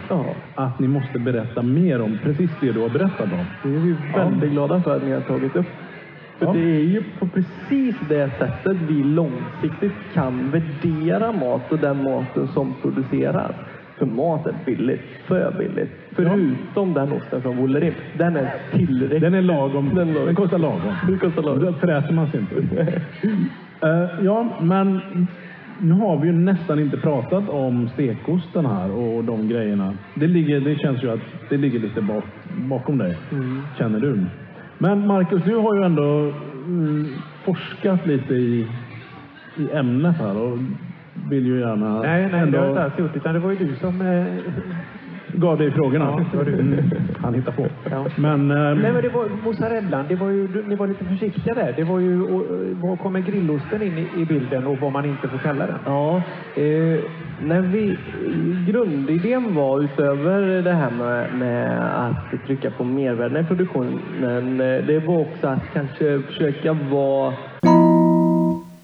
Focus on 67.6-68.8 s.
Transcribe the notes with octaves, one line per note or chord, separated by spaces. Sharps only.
F3 B3 E4 D#5 A#5 B5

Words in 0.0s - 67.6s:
ja, Att ni måste berätta mer om precis det du har berättat om. det är vi väldigt glada för att ni har tagit upp. För det är ju på precis det sättet vi långsiktigt kan värdera mat och den maten som produceras. För mat är billigt, för billigt. Förutom den osten från Wollerim. Den är tillräckligt. Den är lagom. Den, är lagom. Den kostar lagom. Det kostar lagom. Då fräter man sig inte. Eh, ja, men nu har vi ju nästan inte pratat om stekosten här och de grejerna. Det, ligger, det känns ju att det ligger lite bak, bakom dig, Mm. känner du. Men Marcus, du har ju ändå mm, forskat lite i, i ämnet här och vill ju gärna Nej, nej, det ändå har jag inte alls gjort. Utan det var ju du som... Eh, gav dig frågorna. Ja, det var du. Mm, han hittar på. Ja. Men, eh, Nej, men det var mozzarellan. Det var ju, ni var lite försiktiga där. Det var ju... Eh, var kommer grillosten in i, i bilden och vad man inte får kalla den? Ja, eh, när vi, grundidén var utöver det här med, med att trycka på mervärdena i produktionen. eh, Det var också att kanske försöka vara